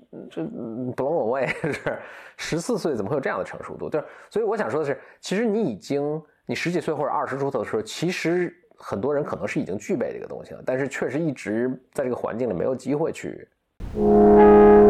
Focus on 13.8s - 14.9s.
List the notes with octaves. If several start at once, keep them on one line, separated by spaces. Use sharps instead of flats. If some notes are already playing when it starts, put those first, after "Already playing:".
G#2 D#3 G#3 F4
G#4